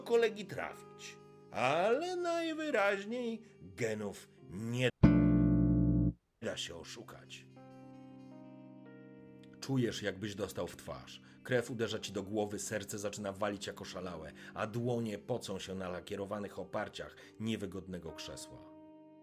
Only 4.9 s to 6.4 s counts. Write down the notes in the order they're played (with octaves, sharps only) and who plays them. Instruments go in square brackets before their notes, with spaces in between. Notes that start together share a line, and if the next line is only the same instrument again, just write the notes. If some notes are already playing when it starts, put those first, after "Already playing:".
[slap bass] B1 F3 A3 D4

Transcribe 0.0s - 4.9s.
kolegi trafić. Ale najwyraźniej genów nie